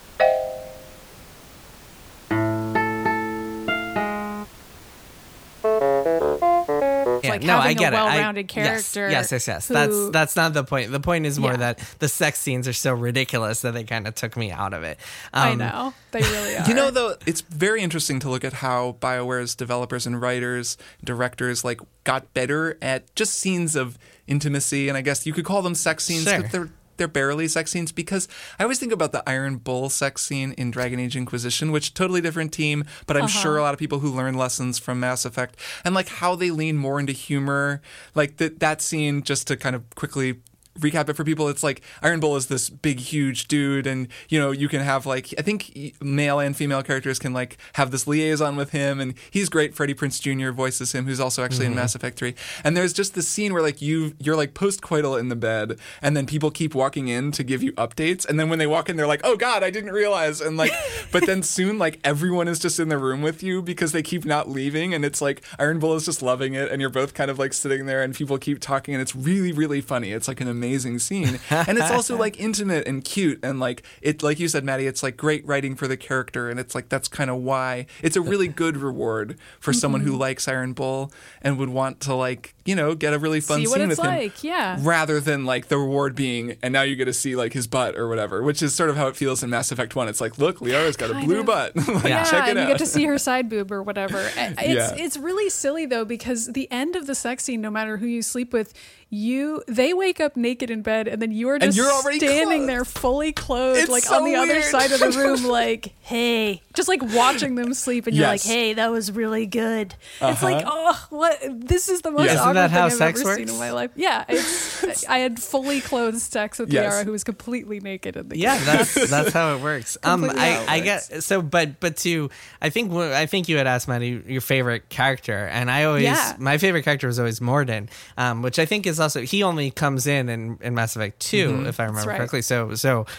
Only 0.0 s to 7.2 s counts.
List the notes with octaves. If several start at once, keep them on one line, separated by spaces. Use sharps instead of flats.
C5 D#5 E5 F#5 G5
A2
A4
A4
F5
G#3
A3
C#3
E3
D2
F4
D3
C#4
B2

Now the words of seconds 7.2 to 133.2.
of like no, I having get a well-rounded character. Yes, yes, yes. yes. who- That's that's not the point. The point is more Yeah. that the sex scenes are so ridiculous that they kind of took me out of it. I Um, know they really are. You know, though, it's very interesting to look at how BioWare's developers and writers, directors, like, got better at just scenes of intimacy, and I guess you could call them sex scenes, Sure. but they're they're barely sex scenes because I always think about the Iron Bull sex scene in Dragon Age Inquisition, which totally different team, but I'm sure uh-huh. a lot of people who learn lessons from Mass Effect and like how they lean more into humor, like that that scene. Just to kind of quickly recap it for people it's like iron bull is this big huge dude and you know you can have like i think male and female characters can like have this liaison with him and he's great. Freddie Prinze jr voices him who's also actually in mm-hmm. mass effect 3 and there's just this scene where like you you're like post-coital in the bed and then people keep walking in to give you updates and then when they walk in they're like oh god i didn't realize and like but then soon like everyone is just in the room with you because they keep not leaving and it's like iron bull is just loving it and you're both kind of like sitting there and people keep talking and it's really really funny. It's like an amazing scene and it's also like intimate and cute and like it like you said maddy it's like great writing for the character and it's like that's kind of why it's a really good reward for someone Mm-hmm. who likes iron bull and would want to like you know get a really fun See scene what it's with him like, yeah. rather than like the reward being and now you get to see like his butt or whatever which is sort of how it feels in mass effect 1 it's like look liara's got a blue of. butt like, yeah, check it and you get to see her side boob or whatever. It's Yeah. it's really silly though because the end of the sex scene, no matter who you sleep with, you they wake up naked in bed and then you are just you're already standing clothed. there fully clothed, It's like so on the other side of the room, like hey, just like watching them sleep, and you're like, Uh-huh. hey, that was really good. It's like oh, what? This is the most Yeah. Isn't awkward that how thing I've sex ever works? seen in my life. Yeah, it's I had fully clothed sex with Yes. Liara, who was completely naked in the yeah that's that's how it works um i how it i works. get so but but to i think wh- i think you had asked maddy your favorite character and i always Yeah. my favorite character was always mordin um which i think is also he only comes in in, in mass effect 2 if i remember right. correctly so so